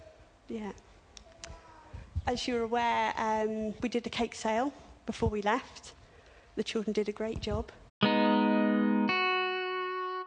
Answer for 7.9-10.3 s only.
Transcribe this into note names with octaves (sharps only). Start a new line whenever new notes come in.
G#3 B3 D#4
F#4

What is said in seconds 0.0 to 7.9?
yeah, as you're aware, um, we did a cake sale before we left. The children did a great job,